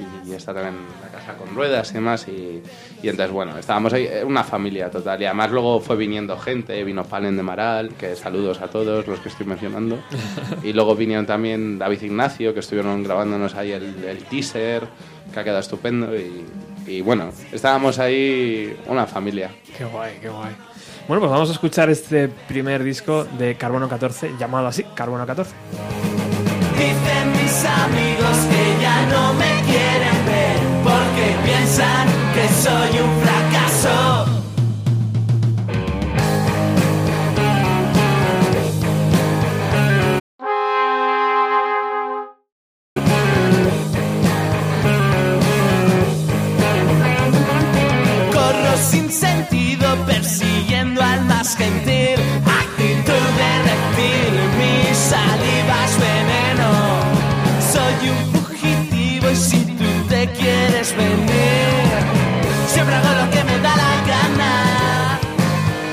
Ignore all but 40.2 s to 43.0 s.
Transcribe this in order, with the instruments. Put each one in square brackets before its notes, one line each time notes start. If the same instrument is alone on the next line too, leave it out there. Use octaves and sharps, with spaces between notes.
[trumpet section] C4 G#4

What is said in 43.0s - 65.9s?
sin sentido persiguiendo al más gentil. Actitud de reptil, mi saliva veneno. Soy un fugitivo y si tú te quieres venir, siempre hago lo que me da la gana.